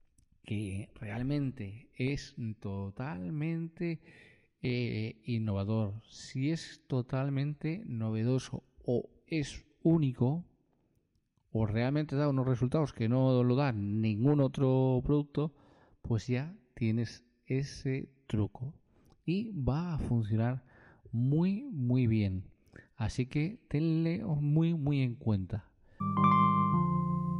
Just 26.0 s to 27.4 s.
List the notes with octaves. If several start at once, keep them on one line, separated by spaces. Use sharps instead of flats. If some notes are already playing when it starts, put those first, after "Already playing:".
Already playing: G#2 D#3 G3 D6
G#2 D#3 G3 C6
D6
C6
F2 D3 F3